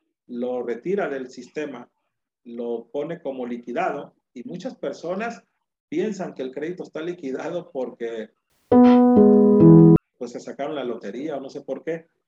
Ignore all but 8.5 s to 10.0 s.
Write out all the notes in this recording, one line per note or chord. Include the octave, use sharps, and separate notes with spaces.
B3
G#3
E3